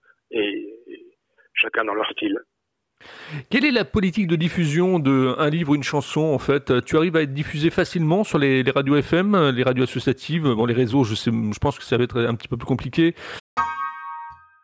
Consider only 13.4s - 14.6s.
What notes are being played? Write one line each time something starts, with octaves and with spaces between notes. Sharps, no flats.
A#5 C#6 D#6 G6